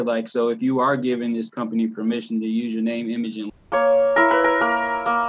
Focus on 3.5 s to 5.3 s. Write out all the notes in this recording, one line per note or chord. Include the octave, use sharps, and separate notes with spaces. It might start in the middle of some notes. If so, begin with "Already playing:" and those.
A#3 C#5
E4 A#4
B4
A#4
A#3 A#4
A#3